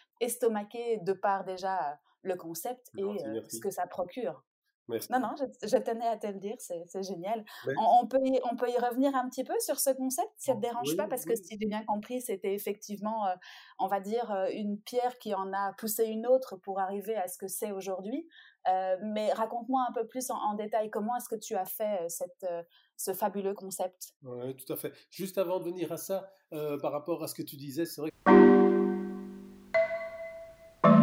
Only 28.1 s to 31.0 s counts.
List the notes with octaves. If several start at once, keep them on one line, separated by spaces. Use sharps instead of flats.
G3 B3 D#4 F4 G4
E5
E3 G3 A3 A#3 D5